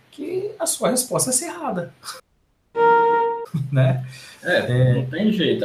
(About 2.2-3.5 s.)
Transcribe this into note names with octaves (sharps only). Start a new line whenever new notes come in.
A#4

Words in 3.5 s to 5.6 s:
né? É, é, não tem jeito.